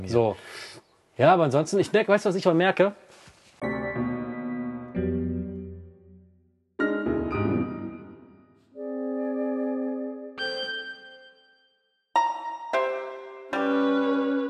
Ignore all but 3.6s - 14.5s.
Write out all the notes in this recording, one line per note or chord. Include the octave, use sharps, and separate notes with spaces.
D2 C3 D5 C#6 B6
D#2 B2
F2 F#3 G3 B3
G#3 D4 D#4 F6 A#6
E1 D2 E4 G#4
G#2 G4 D#6 D7
F2 B2 E3 G3
C4 G#4 D5
A4 C5 G5 G6
A#5
G4 C5 E5
G3 C#4 G4 B4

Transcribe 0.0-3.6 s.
Hier. So. Ja, aber ansonsten, ich merke, weißt du, was ich aber merke?